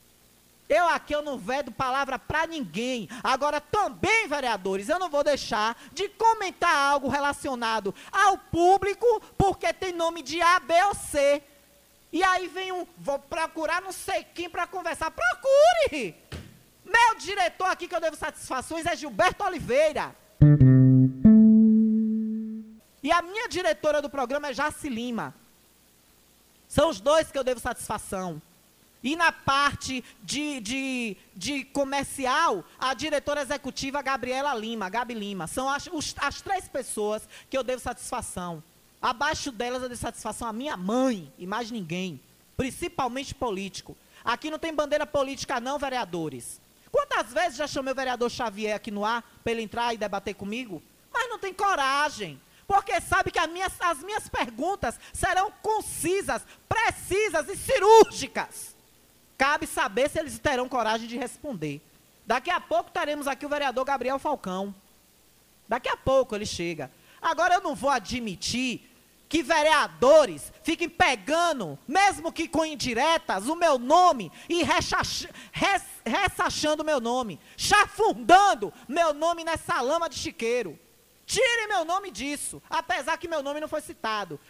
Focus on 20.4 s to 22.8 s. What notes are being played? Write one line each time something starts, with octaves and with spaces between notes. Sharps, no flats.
D3
C3
A3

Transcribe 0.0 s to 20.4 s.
Eu aqui eu não vedo palavra para ninguém. Agora também, vereadores, eu não vou deixar de comentar algo relacionado ao público, porque tem nome de A, B ou C. E aí vem um, vou procurar não sei quem para conversar. Procure! Meu diretor aqui que eu devo satisfações é Gilberto Oliveira.